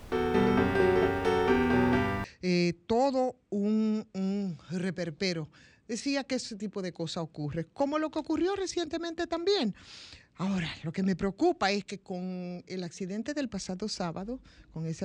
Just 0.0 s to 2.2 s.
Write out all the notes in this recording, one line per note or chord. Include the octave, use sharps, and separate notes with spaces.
E2 F#4 A4
B2 G3 F#4 A4
A4
F#2 G4
G4
F#3 F#4
A4
F#2 G4
F#3 F#4 A4
E2 G4
B2 F#3 G4
G2 G4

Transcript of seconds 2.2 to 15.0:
eh, todo un, un reperpero. Decía que ese tipo de cosas ocurre, como lo que ocurrió recientemente también. Ahora, lo que me preocupa es que con el accidente del pasado sábado, con ese